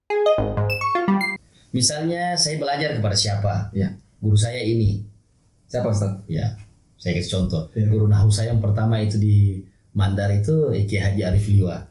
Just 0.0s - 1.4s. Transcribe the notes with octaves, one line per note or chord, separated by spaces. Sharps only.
G#4
D#5
G#1
G#2
E7
C#6
F4
G3
C7